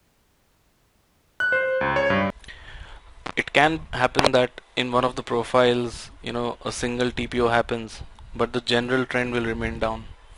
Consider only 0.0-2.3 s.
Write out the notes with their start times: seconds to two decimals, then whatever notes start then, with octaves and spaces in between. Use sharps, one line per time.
1.40 F#6
1.52 C5
1.81 C#2
1.96 C#5
2.10 G2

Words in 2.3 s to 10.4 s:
It can happen that in one of the profiles you know a single TPO happens but the general trend will remain down